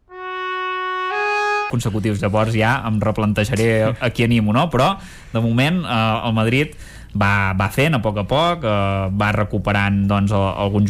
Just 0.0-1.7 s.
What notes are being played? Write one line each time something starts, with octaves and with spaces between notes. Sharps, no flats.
F#4
G#4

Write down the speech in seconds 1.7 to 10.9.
consecutius llavors ja em replantejaré a qui animo no? però de moment eh, el Madrid va, va fent a poc a poc eh, va recuperant doncs, alguns